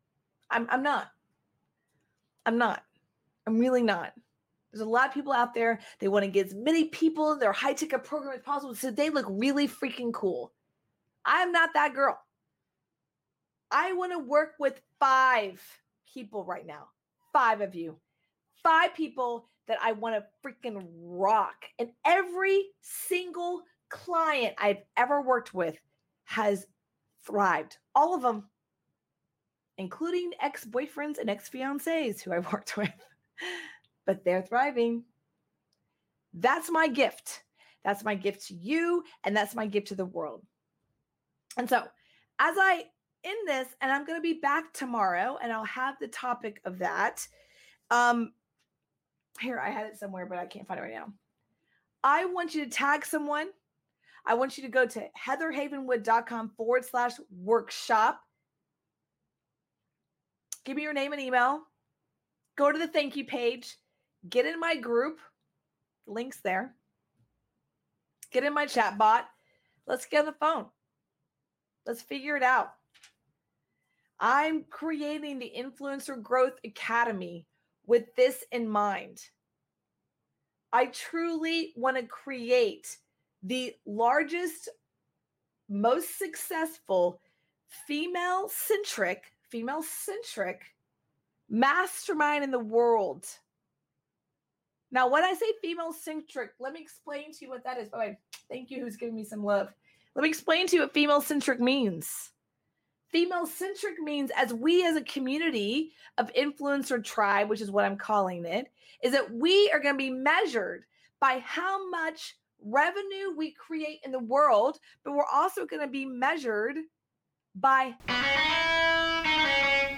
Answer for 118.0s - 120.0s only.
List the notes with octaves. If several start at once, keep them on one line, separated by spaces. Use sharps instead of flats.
B3
C#4
D#4
E4
D#4
D#4
C#4
C#4